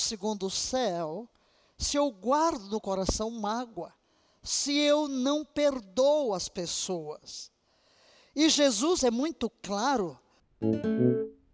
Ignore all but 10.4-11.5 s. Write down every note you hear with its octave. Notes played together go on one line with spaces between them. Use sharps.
A2 C#4
D4
A3 C#4
B2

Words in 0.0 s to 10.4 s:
segundo céu se eu guardo no coração mágoa, se eu não perdoo as pessoas. E Jesus é muito claro